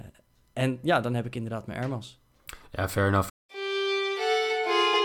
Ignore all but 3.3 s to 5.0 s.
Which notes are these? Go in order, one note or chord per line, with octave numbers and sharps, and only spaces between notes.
G4
A4 F#5
F4 G#4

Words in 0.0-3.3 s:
en ja, dan heb ik inderdaad mijn Airmas. Ja, fair enough.